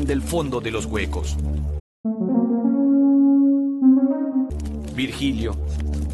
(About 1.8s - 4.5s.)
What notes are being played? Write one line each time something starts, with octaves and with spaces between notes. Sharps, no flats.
A3
F#3
C4
A#3
A#3
C#4
C4
C#4
D#4
C4